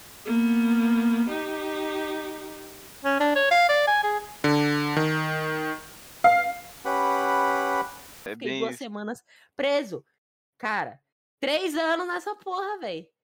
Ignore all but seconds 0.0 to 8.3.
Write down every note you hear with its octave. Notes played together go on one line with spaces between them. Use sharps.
A#3 B3
D#4 G4
C#4
D4
C#5
F5
D5
G#5
G#4
D3
D#3
F5
C#4 G4 B4 F#5 B5